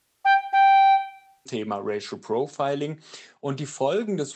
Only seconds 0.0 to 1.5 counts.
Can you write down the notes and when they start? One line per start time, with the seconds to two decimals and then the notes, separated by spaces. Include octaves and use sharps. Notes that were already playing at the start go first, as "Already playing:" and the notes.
0.25 G5
0.53 G5